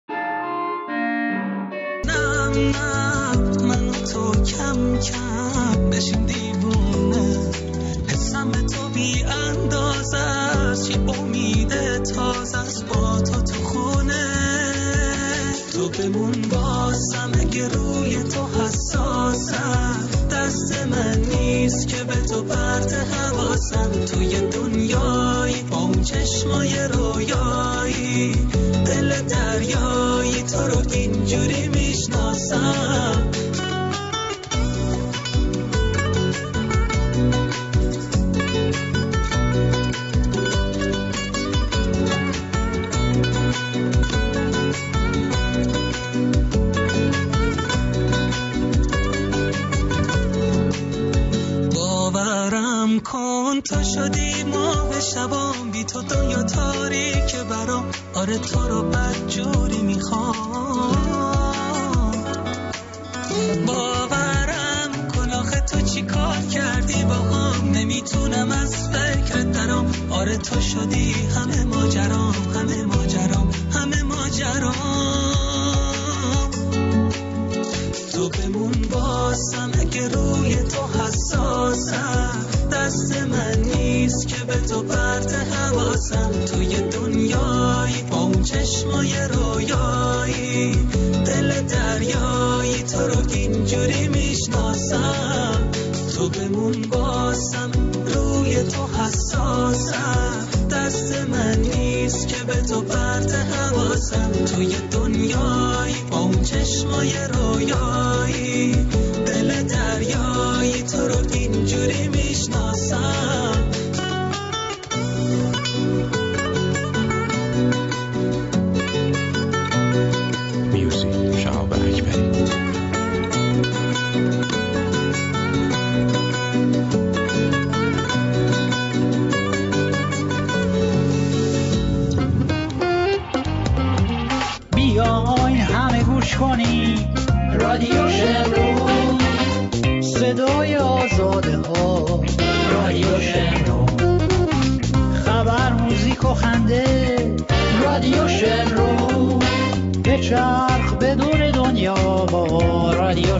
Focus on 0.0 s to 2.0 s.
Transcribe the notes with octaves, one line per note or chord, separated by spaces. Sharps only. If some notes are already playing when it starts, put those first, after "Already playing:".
D#4 G#4 F5 A5
F4
A#3 D4
G3 B3 C#4
F#4 D5